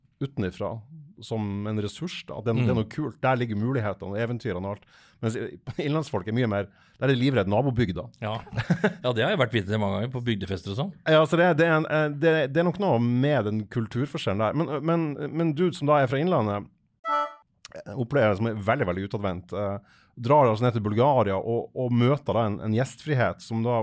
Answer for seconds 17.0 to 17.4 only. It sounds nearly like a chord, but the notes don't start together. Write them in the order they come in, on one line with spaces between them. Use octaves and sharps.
E5 D4 D5